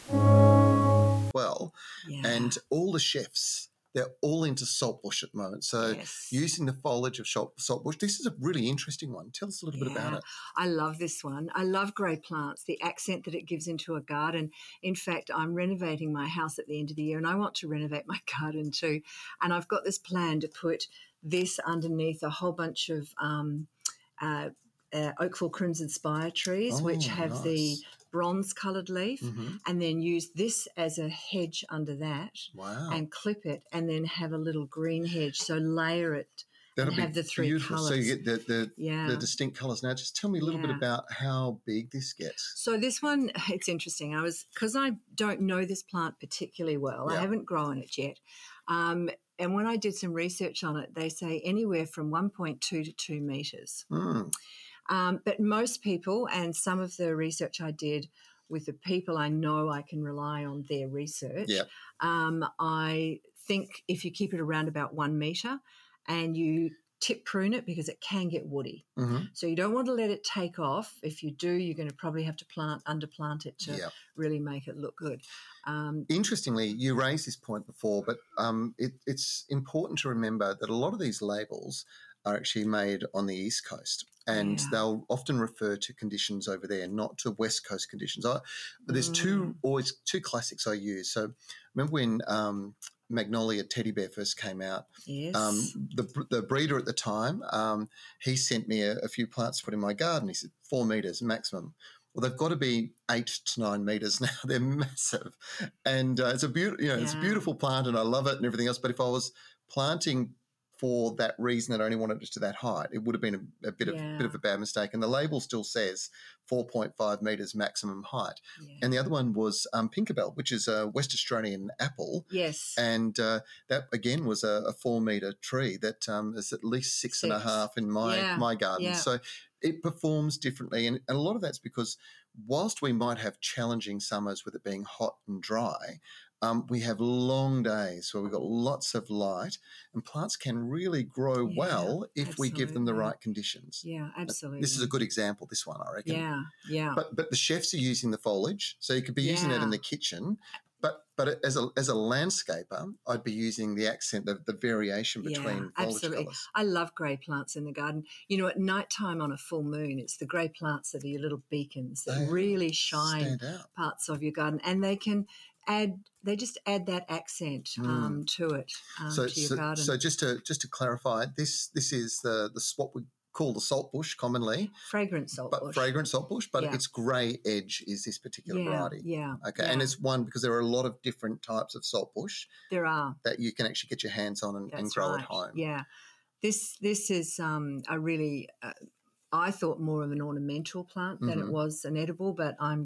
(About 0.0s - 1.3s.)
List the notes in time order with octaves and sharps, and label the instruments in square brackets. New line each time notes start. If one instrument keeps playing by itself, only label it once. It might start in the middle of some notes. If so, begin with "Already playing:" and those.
[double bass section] G#2 C#4